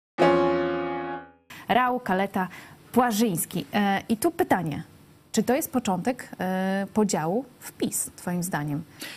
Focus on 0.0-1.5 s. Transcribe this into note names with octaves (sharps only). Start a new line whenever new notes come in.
E2 F3 C4 C#4